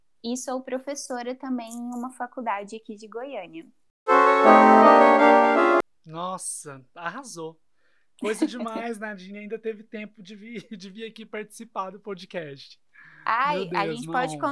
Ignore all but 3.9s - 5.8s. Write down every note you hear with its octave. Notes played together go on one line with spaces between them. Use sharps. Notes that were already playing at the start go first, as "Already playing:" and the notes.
C#4 F#4 A4 C5
C#5
A3 C4 D#4 G4 C#5
A#3 D4 G4 D#5
C#5
A#3 D4 G4 F5
F5
C#4 F4 G#4 E5